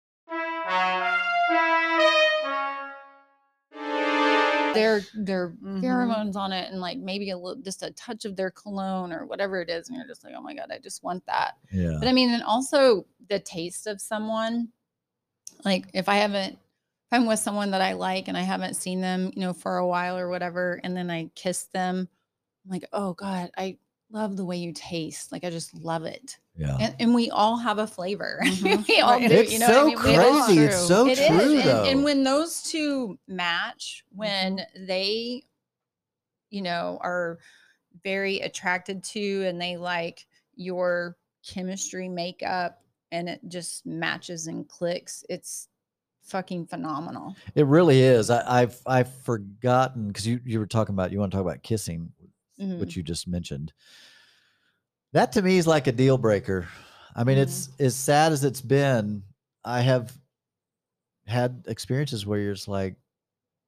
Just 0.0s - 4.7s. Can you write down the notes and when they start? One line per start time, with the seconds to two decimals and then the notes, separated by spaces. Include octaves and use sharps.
0.30 E4
0.65 F#3
1.01 F5
1.48 E4
1.97 D#5
2.43 C#4
3.71 D4 D#4 G#4 A4 C5 D5